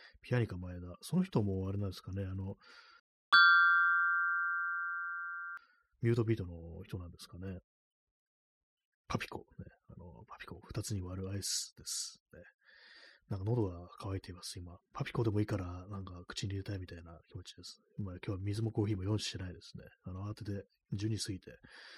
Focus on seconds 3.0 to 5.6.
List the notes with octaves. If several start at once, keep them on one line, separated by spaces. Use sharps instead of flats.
D6 F6 G6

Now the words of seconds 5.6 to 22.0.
ミュートビートの人なんですかね。パピコ、ね。あの、パピコ、二つに割るアイスです。ね。なんか喉が渇いています、今。パピコでもいいから、なんか口に入れたいみたいな気持ちです。今今日は水もコーヒーも用意してないですね。あの、慌てて、12過ぎて、